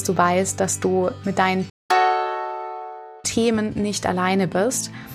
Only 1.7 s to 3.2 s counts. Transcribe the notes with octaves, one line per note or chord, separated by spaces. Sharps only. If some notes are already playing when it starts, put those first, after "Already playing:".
F#4 A4 C#5 D#5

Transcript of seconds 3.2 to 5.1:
Themen nicht alleine bist.